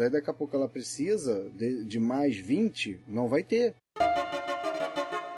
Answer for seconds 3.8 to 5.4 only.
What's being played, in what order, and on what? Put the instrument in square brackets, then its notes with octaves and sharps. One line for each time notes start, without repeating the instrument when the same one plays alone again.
[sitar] G#4
[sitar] D#4 G4 [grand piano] F5
[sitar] C#4 F4
C#4 F4
C#4 F4
D#4 G4
D#4
A#3 C#4
C#4 F4
F4 G#4